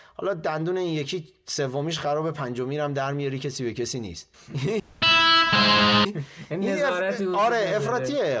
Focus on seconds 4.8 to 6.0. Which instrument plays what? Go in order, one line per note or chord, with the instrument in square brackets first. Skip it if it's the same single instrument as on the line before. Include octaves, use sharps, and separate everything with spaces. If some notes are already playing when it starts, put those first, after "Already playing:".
[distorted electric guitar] E4
G#3 C5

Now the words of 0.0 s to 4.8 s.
حالا دندون این یکی سومیش خراب پنجمی هم در میاری کسی به کسی نیست.